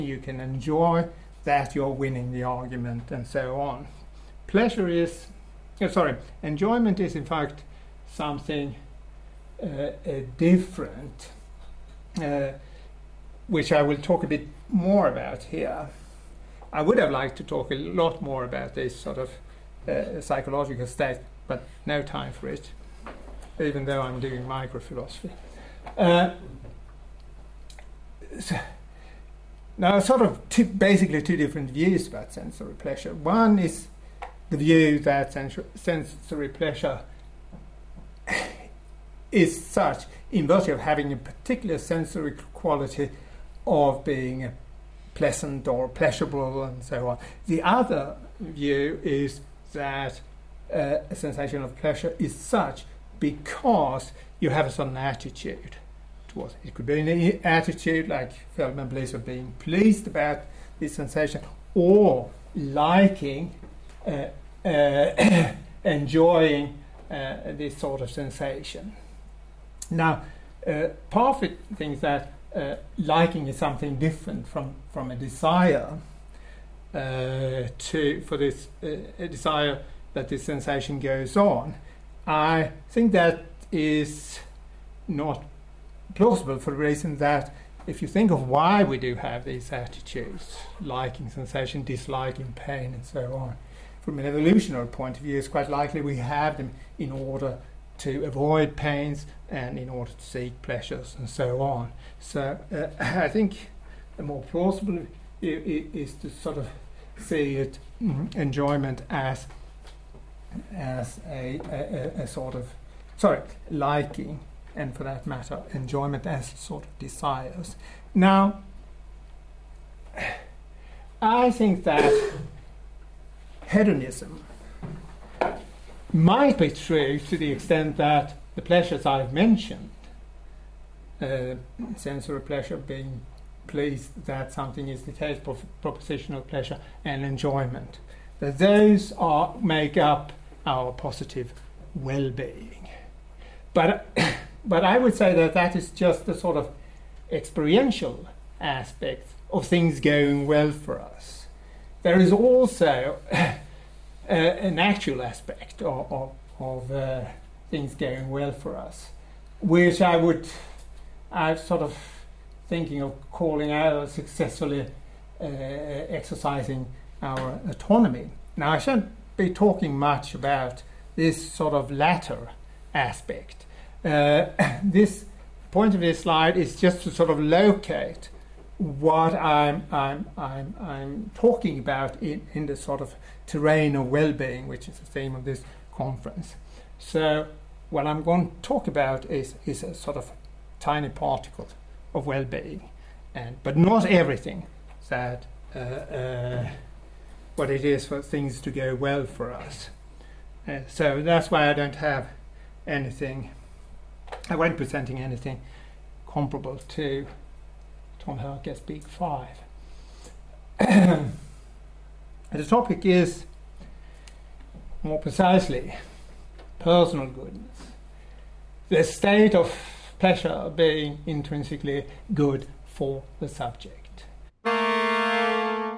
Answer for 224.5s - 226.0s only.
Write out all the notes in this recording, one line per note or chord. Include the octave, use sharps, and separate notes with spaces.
A3 A#3